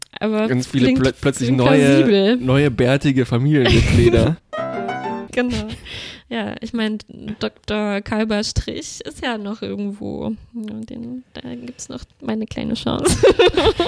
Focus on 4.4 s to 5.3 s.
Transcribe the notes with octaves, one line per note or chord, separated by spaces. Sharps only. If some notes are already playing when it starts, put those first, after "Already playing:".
D#5
C2 E5
A#2 G3 F5
C2 F#5
A#2 G3 A5